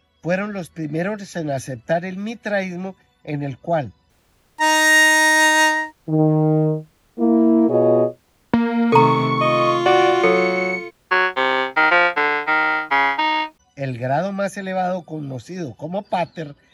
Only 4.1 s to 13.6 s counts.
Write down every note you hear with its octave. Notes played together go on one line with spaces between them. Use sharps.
D#4 A#5
D#3
A#3 E4
B2 F4 G#4 C#5 D#5
A#3
C3 D#3 A3 A4 A#5 C#6
F4 D#5
F#4 D5
F#3 A4 C#7
F#3
C3
D#3
F3
D3
D#3
C#3
D#4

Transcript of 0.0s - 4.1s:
fueron los primeros en aceptar el mitraísmo en el cual